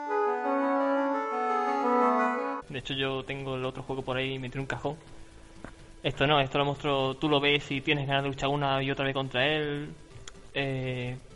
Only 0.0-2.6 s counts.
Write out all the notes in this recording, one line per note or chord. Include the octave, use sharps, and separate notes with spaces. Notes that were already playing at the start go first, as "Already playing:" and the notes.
Already playing: D4
G#4 B4
B3
C#4 F#5
E4
D5
D4
A4
B3
G#4
C#4
B3 A4
A3
B4
C#4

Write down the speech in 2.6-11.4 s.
De hecho, yo tengo el otro juego por ahí metido en un cajón. Esto no, esto lo monstruos tú lo ves y tienes ganas de luchar una y otra vez contra él. Eh,